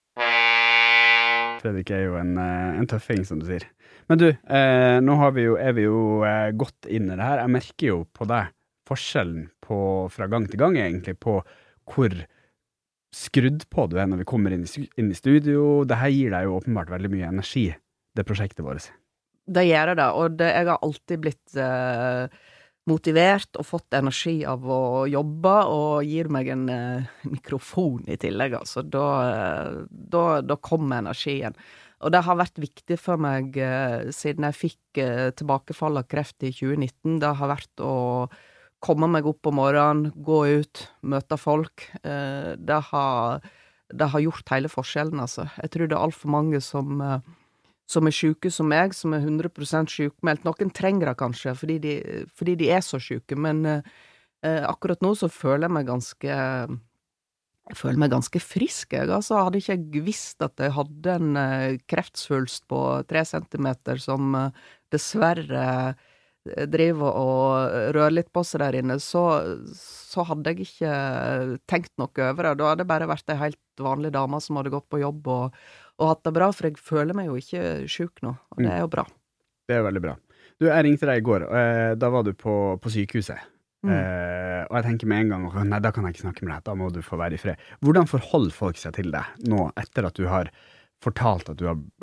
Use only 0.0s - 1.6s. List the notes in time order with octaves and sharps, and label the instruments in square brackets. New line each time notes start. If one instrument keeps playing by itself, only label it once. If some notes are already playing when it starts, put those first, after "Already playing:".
[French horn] A#2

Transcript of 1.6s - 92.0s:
Fredrik er jo en, eh, en tøffing, som du sier. Men du, eh, nå har vi jo, er vi jo eh, godt inn i det her. Jeg merker jo på deg forskjellen på, fra gang til gang, egentlig, på hvor skrudd på du er når vi kommer inn i, studio. Det her gir deg jo åpenbart veldig mye energi, det prosjektet vårt. Det gjør det, og det, jeg har alltid blitt eh, motivert og fått energi av å jobbe, og gir meg en eh, mikrofon i tillegg, altså. Da, eh, da, da kommer energien. Og det har vært viktig for meg eh, siden jeg fikk eh, tilbakefall av kreft i 2019. Det har vært å komme meg opp om morgenen, gå ut, møte folk. Eh, det, har, det har gjort hele forskjellen, altså. Jeg tror det er altfor mange som eh, som er sjuke som meg, som er 100 sjukmeldt. Noen trenger det kanskje fordi de, fordi de er så sjuke, men eh, akkurat nå så føler jeg meg ganske Jeg føler meg ganske frisk, jeg. Altså, hadde ikke jeg visst at jeg hadde en kreftsvulst på tre centimeter som dessverre driver og rører litt på seg der inne, så, så hadde jeg ikke tenkt noe over det. Da hadde jeg bare vært ei helt vanlig dame som hadde gått på jobb og, og hatt det bra, for jeg føler meg jo ikke sjuk nå, og det er jo bra. Det er veldig bra. Du, jeg ringte deg i går, og eh, da var du på, på sykehuset. Mm. Eh, og jeg tenker med en gang Nei, da kan jeg ikke snakke med deg, da må du få være i fred. Hvordan forholder folk seg til deg nå, etter at du har fortalt at du, har,